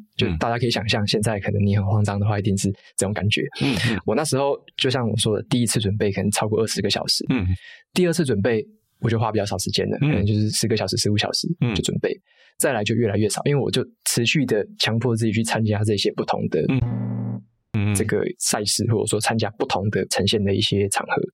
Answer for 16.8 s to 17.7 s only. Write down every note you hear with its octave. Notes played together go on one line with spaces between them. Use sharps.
A#2 G3 B3